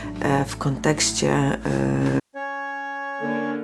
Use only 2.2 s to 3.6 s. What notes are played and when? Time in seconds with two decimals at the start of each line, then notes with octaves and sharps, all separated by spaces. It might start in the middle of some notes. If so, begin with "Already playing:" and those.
2.35 C#4 C#5
3.22 D3 A#3